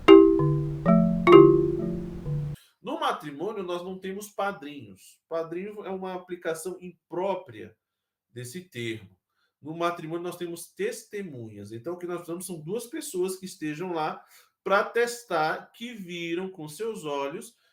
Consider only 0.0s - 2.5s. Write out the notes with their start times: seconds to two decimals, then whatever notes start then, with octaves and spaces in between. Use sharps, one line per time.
0.08 E4 G4
0.39 D3
0.86 F3 A3
1.27 F4
1.32 D3 E4 G4
1.79 F3 A3
2.26 D3